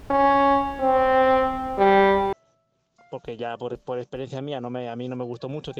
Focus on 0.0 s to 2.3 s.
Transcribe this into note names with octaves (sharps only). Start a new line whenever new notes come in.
C#4
C4
G3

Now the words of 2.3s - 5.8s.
porque ya por, por experiencia mía no me, a mí no me gustó mucho, que